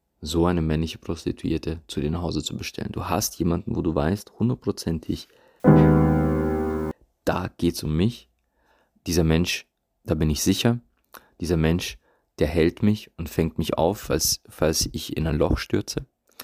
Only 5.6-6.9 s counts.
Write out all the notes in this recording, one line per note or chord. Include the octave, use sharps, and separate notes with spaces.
D#2 D#3 G#3 B3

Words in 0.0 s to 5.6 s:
so eine männliche Prostituierte zu dir nach Hause zu bestellen. Du hast jemanden, wo du weißt, hundertprozentig,